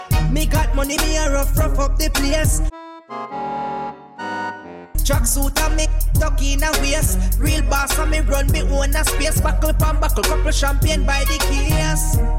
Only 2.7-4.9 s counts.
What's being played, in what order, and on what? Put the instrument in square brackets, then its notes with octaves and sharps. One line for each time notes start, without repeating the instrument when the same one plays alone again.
[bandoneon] E4
C3 A#3 G#4 C6
D#2 D3 G3 C#4
G#2 G3 B3 A#5 F#6
F2